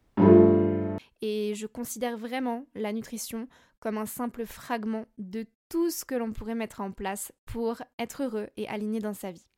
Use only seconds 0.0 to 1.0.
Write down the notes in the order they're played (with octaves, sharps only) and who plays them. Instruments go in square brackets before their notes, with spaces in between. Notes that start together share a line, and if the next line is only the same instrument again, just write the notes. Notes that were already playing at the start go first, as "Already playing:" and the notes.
[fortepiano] G2 F3 A3